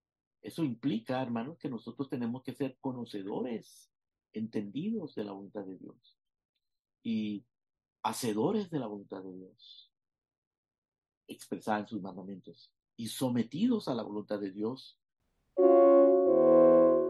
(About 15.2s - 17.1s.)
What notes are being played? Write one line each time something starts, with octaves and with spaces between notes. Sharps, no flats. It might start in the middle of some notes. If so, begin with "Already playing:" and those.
C#4 F4 F#4 C#5
E2 E4 F#4 C5